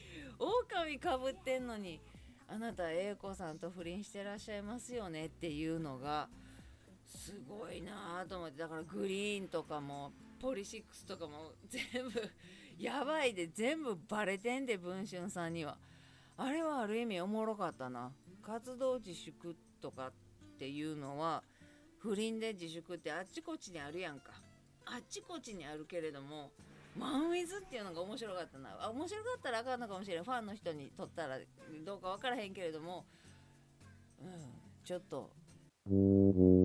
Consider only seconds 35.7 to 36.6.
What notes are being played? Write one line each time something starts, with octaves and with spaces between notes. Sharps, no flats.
G2
F#2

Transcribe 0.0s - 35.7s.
狼かぶってんのにあなた英子さんと不倫してらっしゃいますよねっていうのがすごいなと思ってだからグリーンとかもポリシックスとかも全部やばいで全部バレてんで文春さんには。あれはある意味おもろかったな。活動自粛とかっていうのは不倫で自粛ってあっちこっちにあるやんか。あっちこっちにあるけれどもマンウィズっていうのが面白かったな。あ面白かったらあかんのかもしれん。ファンの人にとったらどうか分からへんけれどもうんちょっと